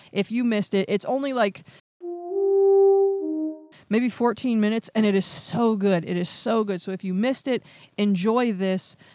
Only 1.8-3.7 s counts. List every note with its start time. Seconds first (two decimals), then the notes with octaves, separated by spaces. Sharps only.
2.02 F4
2.32 G4
3.21 D#4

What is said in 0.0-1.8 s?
If you missed it, it's only like